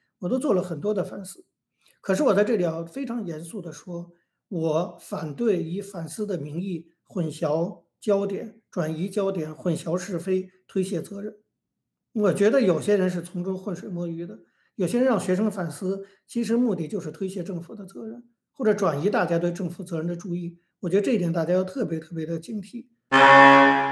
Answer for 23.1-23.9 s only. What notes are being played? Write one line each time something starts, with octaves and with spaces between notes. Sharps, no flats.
C#3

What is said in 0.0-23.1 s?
我都做了很多的反思。可是我在这里要非常严肃地说，我反对以反思的名义混淆焦点、转移焦点、混淆是非、推卸责任。我觉得有些人是从中浑水摸鱼的，有些人让学生反思，其实目的就是推卸政府的责任，或者转移大家对政府责任的注意。我觉得这一点大家要特别特别的警惕。